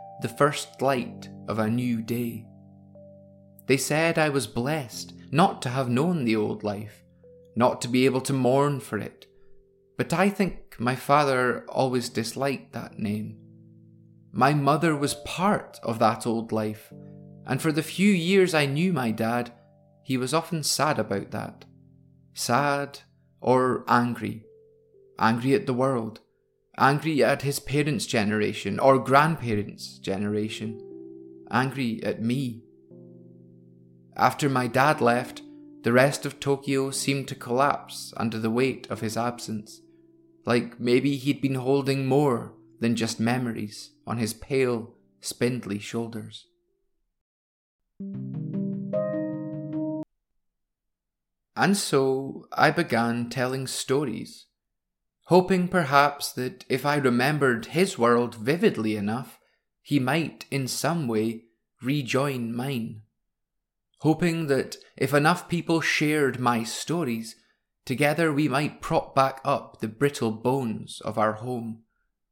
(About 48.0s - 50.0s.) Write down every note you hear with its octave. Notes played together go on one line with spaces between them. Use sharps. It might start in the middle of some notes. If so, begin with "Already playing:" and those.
Already playing: G3
C3
D#3
G3
G3
D3 C5 D#5
D#4
D3
D3
D#4